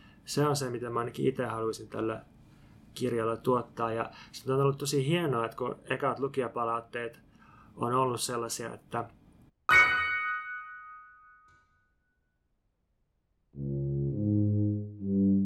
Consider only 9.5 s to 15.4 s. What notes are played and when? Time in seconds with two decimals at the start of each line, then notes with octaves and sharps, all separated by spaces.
9.69 D#6 F#6 A#6 C#7
13.55 C#2
14.12 G#2
15.01 G2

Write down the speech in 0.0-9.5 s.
se on se, mitä mä ainakin itse haluaisin tällä kirjalla tuottaa. Ja se on ollut tosi hienoa, että kun ekat lukijapalautteet on ollut sellaisia, että,